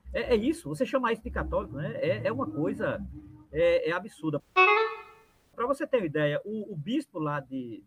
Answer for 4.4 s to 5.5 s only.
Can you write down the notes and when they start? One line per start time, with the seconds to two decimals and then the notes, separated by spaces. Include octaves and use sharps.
4.57 F#4
4.67 G#4
4.77 A4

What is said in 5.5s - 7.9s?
Para você ter uma ideia, o, o bispo lá de,